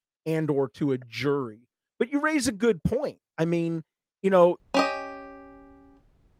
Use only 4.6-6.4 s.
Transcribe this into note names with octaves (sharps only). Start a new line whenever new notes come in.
C#4 G4 D#5